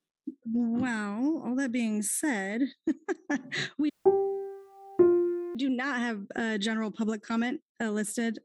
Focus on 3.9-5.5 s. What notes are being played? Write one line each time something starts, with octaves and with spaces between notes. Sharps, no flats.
G4
F4